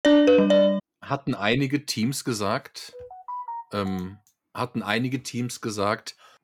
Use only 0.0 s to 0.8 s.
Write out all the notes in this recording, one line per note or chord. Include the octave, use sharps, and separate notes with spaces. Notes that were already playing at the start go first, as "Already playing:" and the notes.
D4 D5
B4
G3
D5